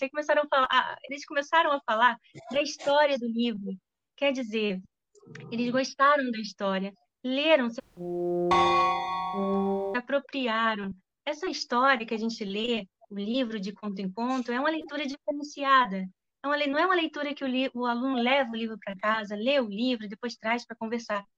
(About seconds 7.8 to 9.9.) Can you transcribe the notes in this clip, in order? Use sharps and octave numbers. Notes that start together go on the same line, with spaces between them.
F3
F#5 G5 A#5 C#6
G3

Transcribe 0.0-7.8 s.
E começaram a falar, eles começaram a falar da história do livro. Quer dizer, eles gostaram da história, leram, se